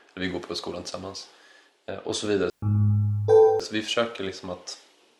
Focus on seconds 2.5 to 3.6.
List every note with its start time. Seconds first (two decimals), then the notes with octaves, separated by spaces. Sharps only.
2.62 G#2
3.28 A4 B4 G5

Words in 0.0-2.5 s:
Eller vi går på skolan tillsammans. Eh, och så vidare.